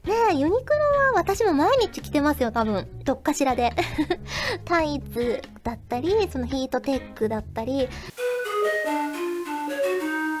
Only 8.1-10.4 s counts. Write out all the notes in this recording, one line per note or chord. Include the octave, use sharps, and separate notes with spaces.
B4
G#4
D#5
D4
F4
D4
C#5
F#4
D#4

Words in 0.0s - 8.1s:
え、ユニクロは私も毎日着てますよ、多分。どっかしらで。タイツだったり、そのヒートテックだったり、